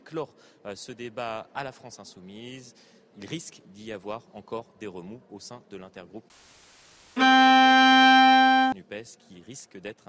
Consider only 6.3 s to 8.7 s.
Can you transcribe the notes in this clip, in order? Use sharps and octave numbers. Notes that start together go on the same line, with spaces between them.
C4 G5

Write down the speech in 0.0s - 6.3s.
clore euh, ce débat à la France insoumise, il risque d'y avoir encore des remous au sein de l'intergroupe